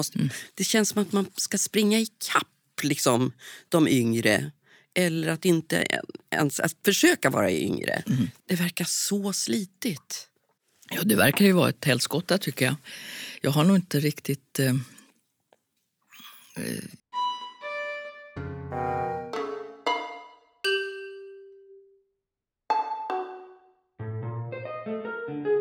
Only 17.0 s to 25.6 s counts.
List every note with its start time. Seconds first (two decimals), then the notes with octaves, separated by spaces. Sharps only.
17.13 B5
17.61 D5
18.36 F2 C#3
18.72 B2 A#4 G5 G#5
19.33 C#3 A3
19.86 F5 B5
20.64 G4 G6 F#7
22.70 A5
23.10 F#4
23.99 A2
24.23 A#2
24.52 C5
24.65 D#5
24.86 A3
25.05 A#4
25.28 D3
25.45 G#4